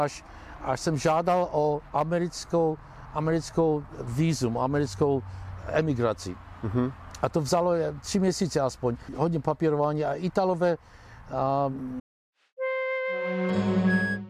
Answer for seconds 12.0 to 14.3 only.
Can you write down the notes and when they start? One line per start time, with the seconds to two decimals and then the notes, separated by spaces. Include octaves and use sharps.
12.58 C5
13.07 F#3
13.49 C2 G#2
13.87 G#6